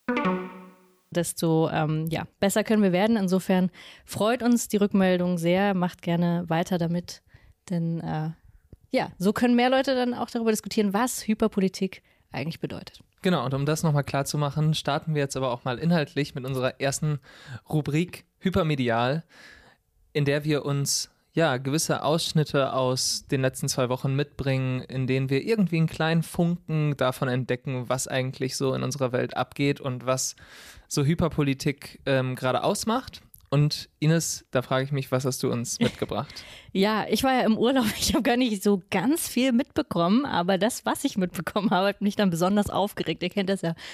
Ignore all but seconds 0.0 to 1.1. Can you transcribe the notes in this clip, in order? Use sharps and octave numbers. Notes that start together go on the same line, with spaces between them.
B3
D4
F#3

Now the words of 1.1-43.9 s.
desto ähm, ja, besser können wir werden. Insofern freut uns die Rückmeldung sehr, macht gerne weiter damit, denn äh, ja, so können mehr Leute dann auch darüber diskutieren, was Hyperpolitik eigentlich bedeutet. Genau, und um das nochmal klar zu machen, starten wir jetzt aber auch mal inhaltlich mit unserer ersten Rubrik Hypermedial, in der wir uns ja, gewisse Ausschnitte aus den letzten zwei Wochen mitbringen, in denen wir irgendwie einen kleinen Funken davon entdecken, was eigentlich so in unserer Welt abgeht und was so Hyperpolitik ähm, gerade ausmacht. Und Ines, da frage ich mich, was hast du uns mitgebracht? ja, ich war ja im Urlaub. Ich habe gar nicht so ganz viel mitbekommen, aber das, was ich mitbekommen habe, hat mich dann besonders aufgeregt. Ihr kennt das ja